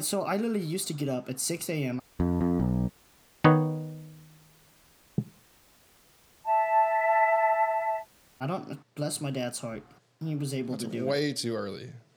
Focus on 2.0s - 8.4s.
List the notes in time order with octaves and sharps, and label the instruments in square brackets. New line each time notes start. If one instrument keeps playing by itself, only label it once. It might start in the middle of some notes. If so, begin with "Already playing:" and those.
[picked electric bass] F2
F2
B1
[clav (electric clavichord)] D#3 B3 D#4 B4 C#5 D#5
[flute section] E5 A5